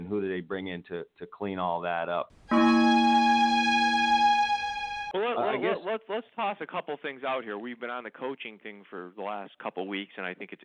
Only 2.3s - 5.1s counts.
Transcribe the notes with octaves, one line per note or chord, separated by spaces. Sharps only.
A#3 E4 G#5 C#6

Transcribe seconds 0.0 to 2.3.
Who do they bring in to to clean all that up?